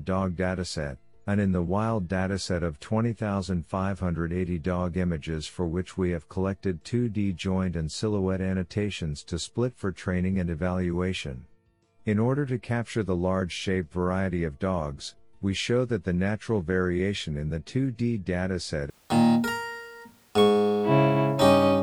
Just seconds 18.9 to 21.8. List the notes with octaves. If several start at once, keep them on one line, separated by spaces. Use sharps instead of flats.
A#2 D#3
A#4 A#5
G#2 C#6
C#3 E4
G2 C#4 D#4 G4 D#5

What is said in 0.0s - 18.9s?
dog dataset, and in the wild dataset of 20,580 dog images for which we have collected 2D joint and silhouette annotations to split for training and evaluation. In order to capture the large shape variety of dogs, we show that the natural variation in the 2D dataset